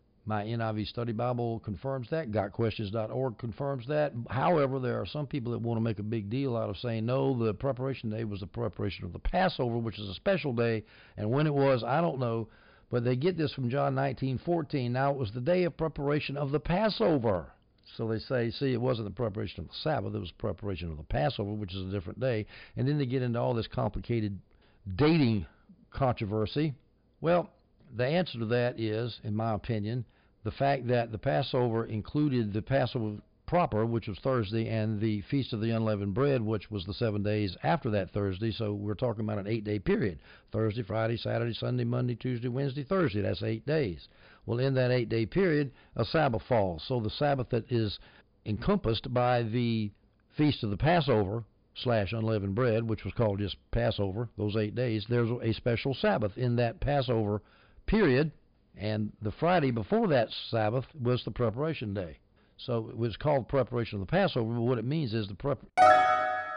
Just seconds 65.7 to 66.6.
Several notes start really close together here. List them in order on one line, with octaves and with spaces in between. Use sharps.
F#5 D#5 E6 G#6